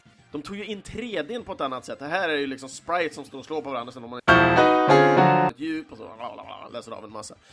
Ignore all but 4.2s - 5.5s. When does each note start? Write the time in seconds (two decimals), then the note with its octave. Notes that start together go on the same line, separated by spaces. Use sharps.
4.27 E1 F3 E4 C#6 F6 G6
4.56 D#4 F#4 B4 D#5
4.87 D3 C4 C#4 F4 G#4
5.16 D3 F3 F#3 F#4